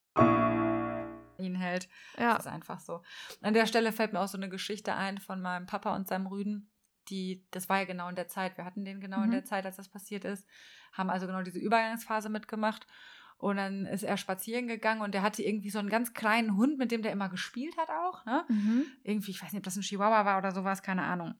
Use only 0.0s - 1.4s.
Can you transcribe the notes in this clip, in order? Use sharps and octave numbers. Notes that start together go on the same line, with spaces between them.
A#1 E4 C#6 D#6